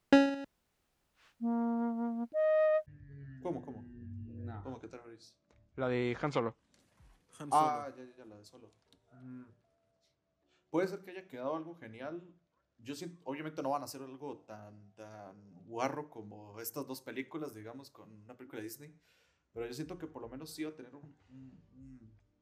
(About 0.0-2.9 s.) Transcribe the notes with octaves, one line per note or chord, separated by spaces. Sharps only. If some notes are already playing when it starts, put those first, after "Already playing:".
C#4
A#3
D#5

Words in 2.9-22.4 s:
¿Cómo, cómo? Mm, No. ¿Cómo que te referís? La de Han Solo. Han Ah, Solo. ya, ya, ya, la de solo. Mm, Puede ser que haya quedado algo genial. Yo siento, obviamente no van a hacer algo tan, tan guarro como estas dos películas, digamos, con una película de Disney. Pero yo siento que por lo menos sí iba a tener un, un, un-